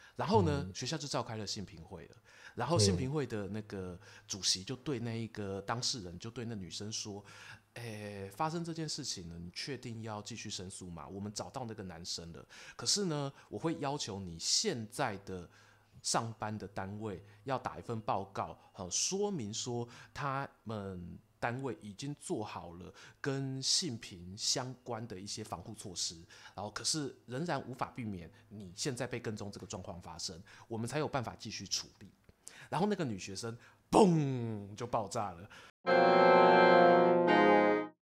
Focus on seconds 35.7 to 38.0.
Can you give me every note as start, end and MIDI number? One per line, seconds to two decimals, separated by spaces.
35.87 37.86 47
35.87 37.86 53
35.87 37.13 54
35.87 37.13 58
35.87 37.13 60
37.26 37.79 56
37.26 37.79 63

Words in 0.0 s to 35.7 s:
然后呢，学校就召开了性评会了。然后性评会的那个主席就对那一个当事人，就对那女生说。诶，发生这件事情呢，你确定要继续申诉吗？我们找到那个男生了，可是呢，我会要求你现在的上班的单位要打一份报告，好，说明说他们单位已经做好了跟性平相关的一些防护措施，然后可是仍然无法避免你现在被跟踪这个状况发生，我们才有办法继续处理。然后那个女学生嘣就爆炸了。